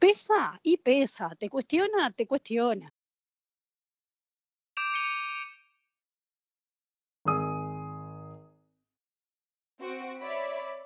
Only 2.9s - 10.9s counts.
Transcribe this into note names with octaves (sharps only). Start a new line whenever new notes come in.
D6 G6 D7 E7 F7
C#7 D#7 G7
G#1 G#4 D#6
C4 F#4 D7
C#5 D5 E5 B5 B6 D7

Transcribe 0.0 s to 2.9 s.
Pesa y pesa, te cuestiona, te cuestiona.